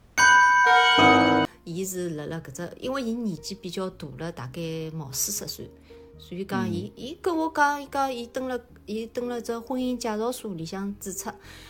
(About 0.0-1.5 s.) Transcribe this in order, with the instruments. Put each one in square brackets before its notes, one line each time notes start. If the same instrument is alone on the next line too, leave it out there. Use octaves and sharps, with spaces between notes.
[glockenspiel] B5 G6 C#7 [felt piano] F#6
[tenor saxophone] A#4 [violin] F#5
[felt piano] G#1 A#4 D#6 [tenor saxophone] E3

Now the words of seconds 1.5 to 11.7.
伊是辣辣搿只，因为伊年纪比较大了，大概毛四十岁，所以讲伊伊跟我讲，伊讲伊登了伊登了只婚姻介绍所里向注册，